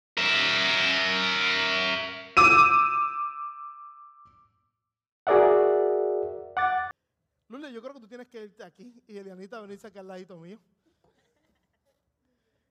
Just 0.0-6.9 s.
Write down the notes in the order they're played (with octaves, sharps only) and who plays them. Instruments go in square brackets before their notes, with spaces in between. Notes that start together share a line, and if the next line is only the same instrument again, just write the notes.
[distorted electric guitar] A#4 E5
[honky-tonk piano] D6 E6 D#7
[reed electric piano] F#4 G#4 A#4 D5 E5 F#5
F#5 D6 A6